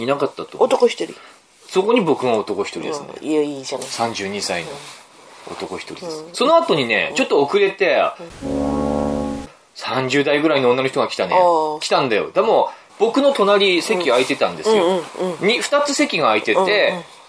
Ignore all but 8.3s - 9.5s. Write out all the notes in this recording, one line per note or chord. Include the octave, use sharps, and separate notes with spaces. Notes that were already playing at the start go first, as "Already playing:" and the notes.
D2 C#4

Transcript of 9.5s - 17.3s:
30代ぐらいの女の人が来たね。来たんだよ。でも、僕の隣席空いてたんですよ。うんうんに2つ席が空いてて、うんうん